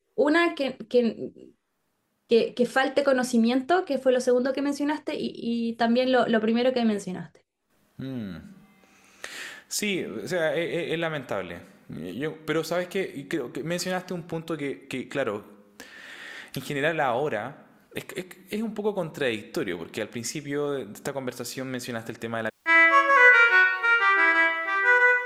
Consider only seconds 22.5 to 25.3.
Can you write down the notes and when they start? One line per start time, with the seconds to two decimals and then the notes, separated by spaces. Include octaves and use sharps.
22.67 E4
22.92 C#5
23.09 C#5
23.17 B4
23.34 A#4
23.50 F#4
23.83 A#4
24.00 G4
24.18 E4
24.34 E4
24.67 G4
24.84 B4
25.00 B4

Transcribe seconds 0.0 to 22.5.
Una que, que que, que, falte conocimiento, que fue lo segundo que mencionaste, y, y también lo, lo, primero que mencionaste. Mm. Sí, o sea, es, e, es lamentable. Yo, pero sabes que creo que mencionaste un punto que, que claro, en general ahora es, es, un poco contradictorio, porque al principio de esta conversación mencionaste el tema de la